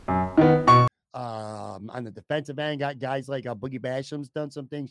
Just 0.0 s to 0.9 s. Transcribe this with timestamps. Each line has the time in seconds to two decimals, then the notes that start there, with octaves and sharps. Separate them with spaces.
0.08 F#2
0.38 D#3 B3
0.67 B2 C#6